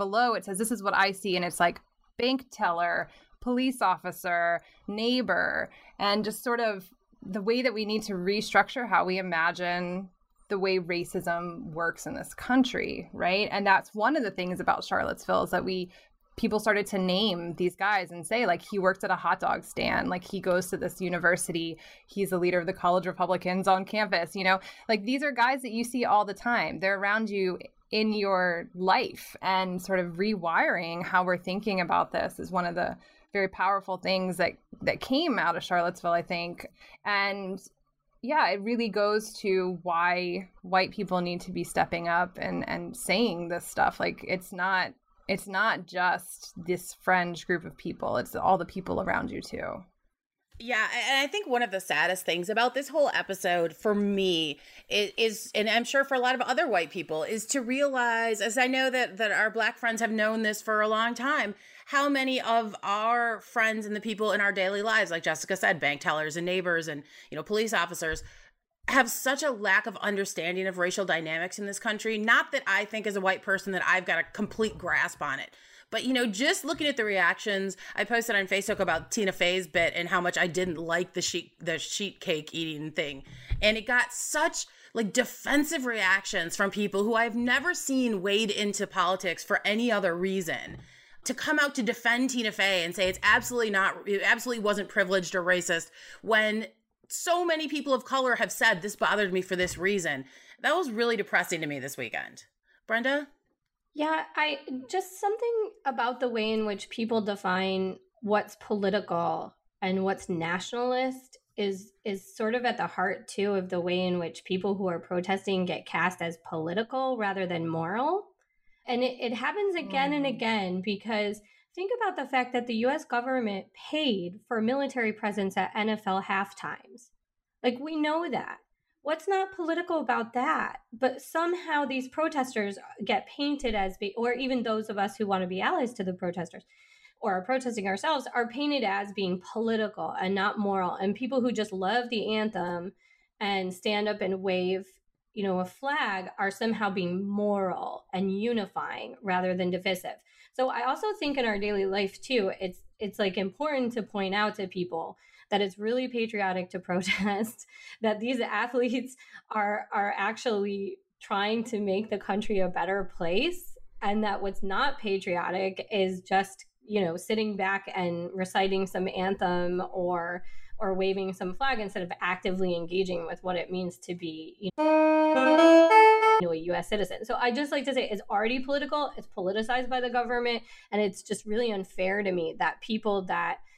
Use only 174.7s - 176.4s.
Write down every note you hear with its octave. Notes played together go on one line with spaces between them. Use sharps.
D#4
C4
D#4
E4
A4
A4